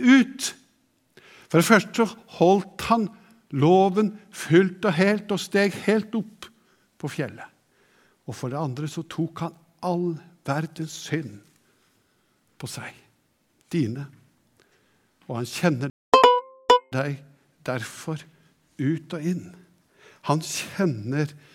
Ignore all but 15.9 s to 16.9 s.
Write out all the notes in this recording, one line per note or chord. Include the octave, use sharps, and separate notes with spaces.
C5
B4
B4